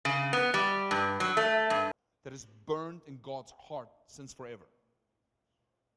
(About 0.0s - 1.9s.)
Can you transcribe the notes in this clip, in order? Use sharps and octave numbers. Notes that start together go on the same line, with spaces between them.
C#3
B3
G3
G2
F#3
A3
G2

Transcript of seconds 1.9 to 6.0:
that is burned in God's heart since forever.